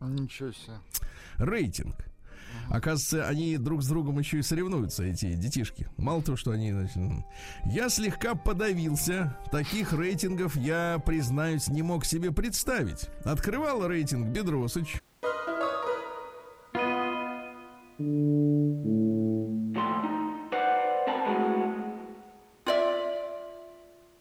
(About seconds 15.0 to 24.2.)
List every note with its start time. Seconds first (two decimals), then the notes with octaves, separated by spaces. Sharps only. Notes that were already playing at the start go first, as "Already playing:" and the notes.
15.23 B4 D#5 C6 F6
15.47 E4
15.61 C#5 D#6
15.83 A#4 B4
16.75 B3 F4 D#5
18.00 D3
18.84 A2
19.76 D#2 F3 G3 A3 C6
20.04 D#4
20.52 B4 C5 D5 F#5
21.07 B3 C4 A#4 G5 A5 B5
21.25 A2 F#3 G#3 B3
22.66 F4 D5 E5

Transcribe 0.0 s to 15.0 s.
Ничего себе. Рейтинг. Оказывается, они друг с другом еще и соревнуются, эти детишки. Мало того, что они... значит, я слегка подавился. Таких рейтингов я, признаюсь, не мог себе представить. Открывал рейтинг Бедросыч.